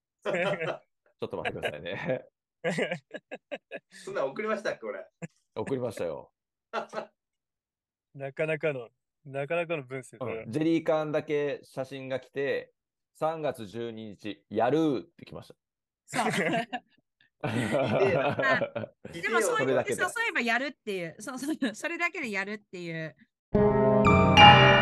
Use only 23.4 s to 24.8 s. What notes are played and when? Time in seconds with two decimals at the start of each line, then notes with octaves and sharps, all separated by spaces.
23.55 C3 G#3
24.05 F#2 D#3 D6 D7
24.37 F1 G3 G#5 D7 F7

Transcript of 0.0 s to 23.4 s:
ちょっと待ってくださいね。そんなん送りましたっけ、俺？送りましたよ。なかなかの、なかなかの分数。うんジェリー缶だけ写真が来て、3月12日、やるって来まし そう。た。でもそう言ってそれだけで誘えばやるっていう、そうそう、それだけでやるっていう